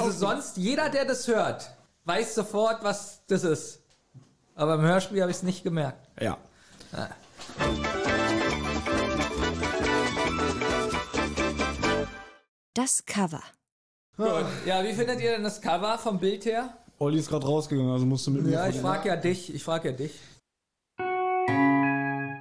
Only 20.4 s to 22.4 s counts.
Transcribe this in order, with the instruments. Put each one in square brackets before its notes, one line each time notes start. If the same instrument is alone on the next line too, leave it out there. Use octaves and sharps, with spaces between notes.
[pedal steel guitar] F#4
[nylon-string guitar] C#3 [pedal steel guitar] B5
[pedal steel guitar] G#5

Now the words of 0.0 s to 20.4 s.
also sonst jeder, der das hört, weiß sofort, was das ist. Aber im Hörspiel habe ich es nicht gemerkt. Ja. Das Cover. Gut. Ja, wie findet ihr denn das Cover vom Bild her? Olli ist gerade rausgegangen, also musst du mit mir. Ja, ich frage ja dich, ich frage ja dich,